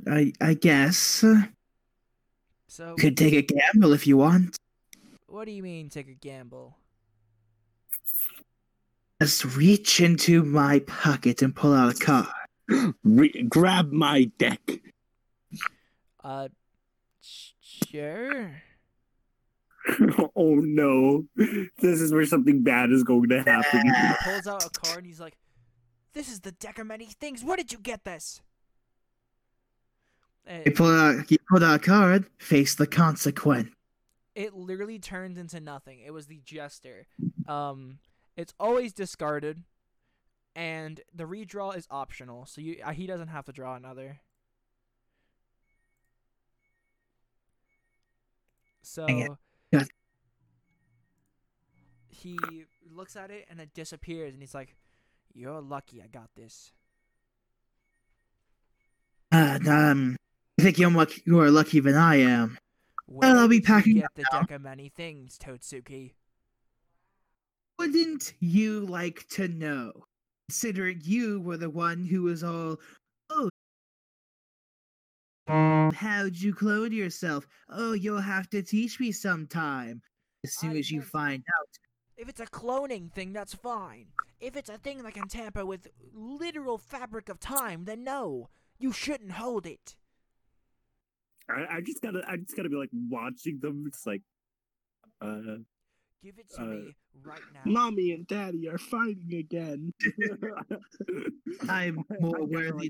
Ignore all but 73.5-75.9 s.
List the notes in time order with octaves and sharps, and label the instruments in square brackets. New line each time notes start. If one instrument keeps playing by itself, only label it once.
[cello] D#3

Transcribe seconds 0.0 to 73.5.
I, I guess So, you could take a gamble if you want. what do you mean take a gamble? Just reach into my pocket and pull out a card. Re- grab my deck. Uh, sure. oh no, this is where something bad is going to happen. He pulls out a card and he's like, "This is the deck of many things. Where did you get this?" Uh, You pull out, you pull out a card. Face the consequence. it literally turns into nothing. It was the jester. Um, it's always discarded, and the redraw is optional, so you uh, he doesn't have to draw another. So Dang it. Yes. he looks at it and it disappears, and he's like, "You're lucky, I got this." Uh, um, I think you're lucky. much more lucky than I am. Well, I'll be you packing get the deck of many things, Totsuki. Wouldn't you like to know? Considering you were the one who was all, oh,